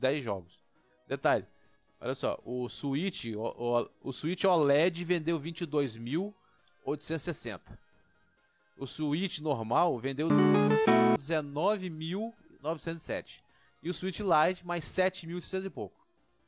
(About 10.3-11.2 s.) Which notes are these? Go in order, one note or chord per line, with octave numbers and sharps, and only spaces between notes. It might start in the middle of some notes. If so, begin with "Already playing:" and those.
Already playing: D3 G#3 D4
F#4
G#4
A4
B2 A3 E4 F#4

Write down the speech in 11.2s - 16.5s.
19.907. E o Switch Lite mais 7.600 e pouco.